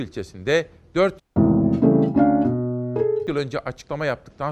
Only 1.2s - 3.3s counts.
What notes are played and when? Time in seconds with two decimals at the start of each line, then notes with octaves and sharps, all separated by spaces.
1.36 G#1 E2 A2 C3
1.82 C#3 E3 G3 A3 C4
2.14 D2 C#4 D4 F5
2.44 B2
2.96 G#4 A4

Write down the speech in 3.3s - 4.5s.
yıl önce açıklama yaptıktan